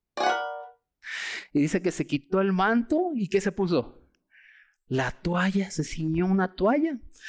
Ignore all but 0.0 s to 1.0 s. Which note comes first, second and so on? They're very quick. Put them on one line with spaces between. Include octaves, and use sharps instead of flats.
D5 G#4 F#5 B5 A#4